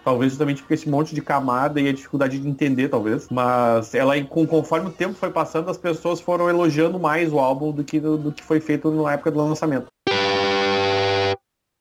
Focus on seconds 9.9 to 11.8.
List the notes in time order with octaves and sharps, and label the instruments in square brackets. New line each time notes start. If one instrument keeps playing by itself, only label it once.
[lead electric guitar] G4 B4